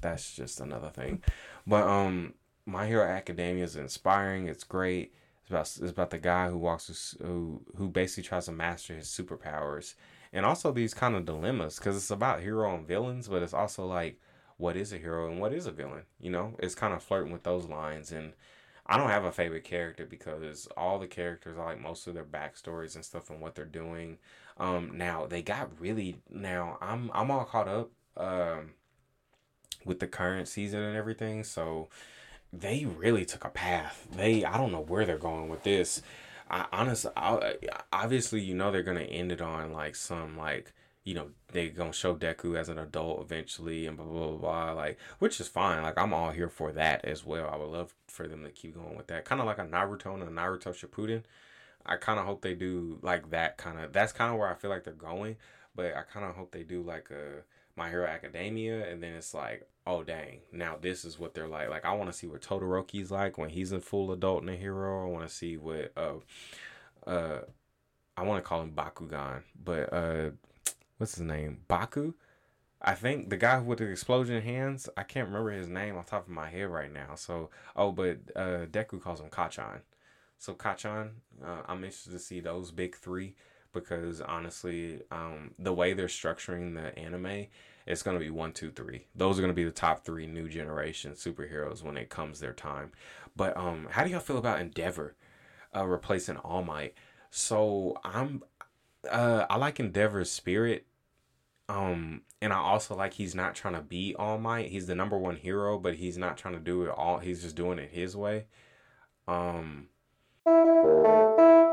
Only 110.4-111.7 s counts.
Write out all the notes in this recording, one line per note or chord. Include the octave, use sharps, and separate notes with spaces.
E4
E4
D#2
A3
E4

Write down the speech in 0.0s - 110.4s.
that's just another thing but um my hero academia is inspiring it's great it's about it's about the guy who walks who who basically tries to master his superpowers and also these kind of dilemmas because it's about hero and villains, but it's also like what is a hero and what is a villain. You know, it's kind of flirting with those lines and. I don't have a favorite character because all the characters I like most of their backstories and stuff and what they're doing. Um, now they got really now I'm I'm all caught up um, with the current season and everything, so they really took a path. They I don't know where they're going with this. I honestly, I, obviously, you know they're gonna end it on like some like you know they're gonna show Deku as an adult eventually and blah blah blah, blah like which is fine. Like I'm all here for that as well. I would love for them to keep going with that, kind of like a Naruto and a Naruto Shippuden. I kind of hope they do like that kind of. That's kind of where I feel like they're going, but I kind of hope they do like a My Hero Academia, and then it's like oh dang, now this is what they're like. Like I want to see what Todoroki's like when he's a full adult and a hero. I want to see what uh uh I want to call him Bakugan, but uh what's his name? Baku. I think the guy with the explosion hands. I can't remember his name off top of my head right now. So oh, but uh Deku calls him Kacchan. So Kacchan, uh, I'm interested to see those big three because honestly, um, the way they're structuring the anime, it's going to be one, two, three. Those are going to be the top three new generation superheroes when it comes their time. But um, how do y'all feel about Endeavor uh, replacing All Might? So I'm, uh, I like Endeavor's spirit. Um, and I also like he's not trying to be All Might. He's the number one hero, but he's not trying to do it all. He's just doing it his way. Um,